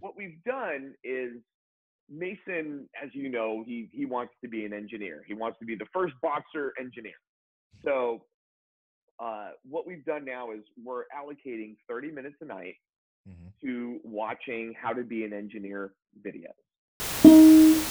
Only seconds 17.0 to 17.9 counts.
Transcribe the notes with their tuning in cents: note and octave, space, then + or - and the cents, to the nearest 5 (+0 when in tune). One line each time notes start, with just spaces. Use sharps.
D#4 +20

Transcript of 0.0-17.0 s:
what we've done is Mason, as you know, he he wants to be an engineer. He wants to be the first boxer engineer. So uh, what we've done now is we're allocating 30 minutes a night hmm to watching how to be an engineer videos.